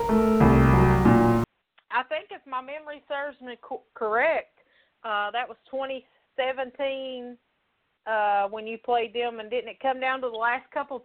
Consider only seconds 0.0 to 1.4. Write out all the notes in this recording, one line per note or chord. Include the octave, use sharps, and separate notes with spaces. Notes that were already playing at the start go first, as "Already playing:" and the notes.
Already playing: A#4
A3
C2
F#3
A#2